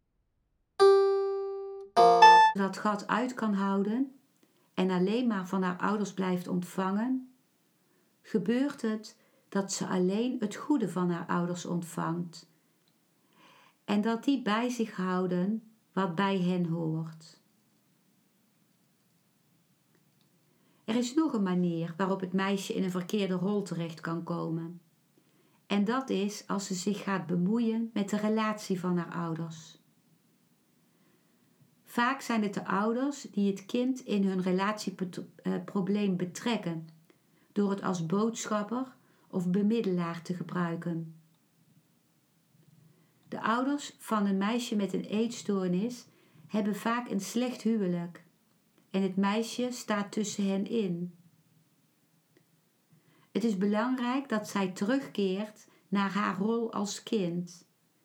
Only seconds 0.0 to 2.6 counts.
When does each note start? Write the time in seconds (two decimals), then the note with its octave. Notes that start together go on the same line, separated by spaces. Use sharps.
0.80 G4
1.97 F3 A#3
2.22 A5